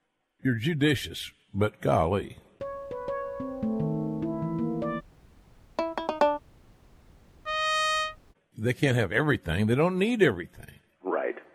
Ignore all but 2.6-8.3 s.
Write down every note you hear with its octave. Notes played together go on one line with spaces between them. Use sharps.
C#5
B4
C#5
C4
A3
D#3
E4
E3
A#3
D5
E4
E4
D#4
D4
D#5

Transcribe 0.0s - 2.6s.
You're judicious, but golly,